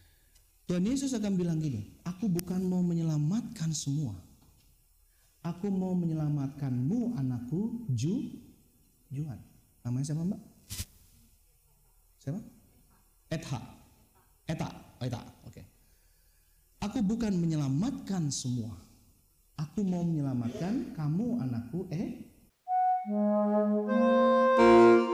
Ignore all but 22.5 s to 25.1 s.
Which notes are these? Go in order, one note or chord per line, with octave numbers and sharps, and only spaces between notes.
F#5
G#3
A#3 C5
A#3 F4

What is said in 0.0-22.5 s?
Tuhan Yesus akan bilang gini, aku bukan mau menyelamatkan semua. Aku mau menyelamatkanmu anakku Ju Juan. Namanya siapa mbak? Siapa? Etha. Eta. Eta. Oke. Aku bukan menyelamatkan semua. Aku mau menyelamatkan kamu anakku eh